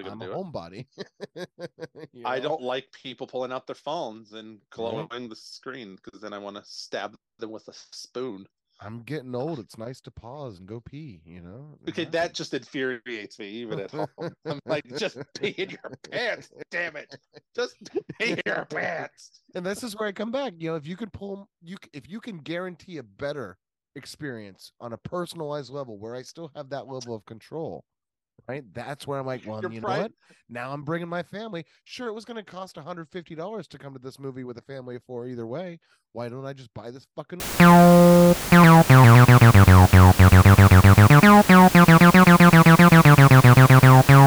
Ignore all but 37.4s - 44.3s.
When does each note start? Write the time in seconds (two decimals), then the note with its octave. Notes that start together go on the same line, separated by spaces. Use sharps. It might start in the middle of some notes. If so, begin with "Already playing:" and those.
37.60 F3
38.52 F3
38.63 E3
38.90 C3
39.04 A#2
39.15 B2
39.28 B2
39.41 A#2
39.54 G2
39.67 F#2
39.93 F#2
40.19 F#2
40.32 F#2
40.45 G2
40.58 G2
40.71 F#2
40.84 G2
40.97 G#2
41.10 D3
41.23 G#3
41.49 F#3
41.75 F3
41.88 E3
42.01 F3
42.14 F#3
42.27 F3
42.40 F3
42.53 E3
42.66 E3
42.79 F3
42.92 E3
43.05 D3
43.18 C#3
43.31 C3
43.44 B2
43.57 C3
43.70 C3
43.83 C3
44.09 C#3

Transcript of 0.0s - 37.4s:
gonna I'm do a homebody. You I don't like people pulling out their phones and glowing the screen because then I want to stab them with a spoon. I'm getting old. It's nice to pause and go pee, you know? Okay, that just infuriates me even at home. I'm like, just pee in your pants, damn it! Just pee in your pants. and this is where I come back. You know, if you can pull you if you can guarantee a better experience on a personalized level where I still have that level of control, right? That's where I'm like, well, Your you know pri- what? Now I'm bringing my family. Sure, it was going to cost $150 to come to this movie with a family of four either way. Why don't I just buy this fucking